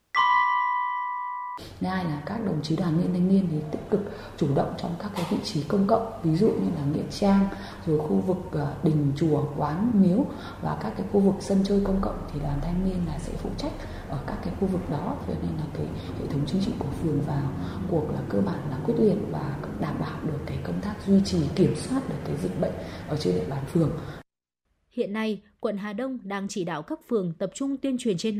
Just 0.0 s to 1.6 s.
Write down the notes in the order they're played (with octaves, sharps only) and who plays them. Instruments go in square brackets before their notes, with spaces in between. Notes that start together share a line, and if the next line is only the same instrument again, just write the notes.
[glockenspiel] B5 C6 D6 B6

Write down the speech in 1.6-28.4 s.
Thứ hai là các đồng chí đoàn viên thanh niên thì tích cực chủ động trong các cái vị trí công cộng, ví dụ như là nghĩa trang, rồi khu vực ờ, đình chùa, quán miếu và các cái khu vực sân chơi công cộng thì đoàn thanh niên là sẽ phụ trách ở các cái khu vực đó cho nên là cái hệ thống chính trị của phường vào cuộc là cơ bản là quyết liệt và đảm bảo được cái công tác duy trì kiểm soát được cái dịch bệnh ở trên địa bàn phường Hiện nay, quận Hà Đông đang chỉ đạo các phường tập trung tuyên truyền trên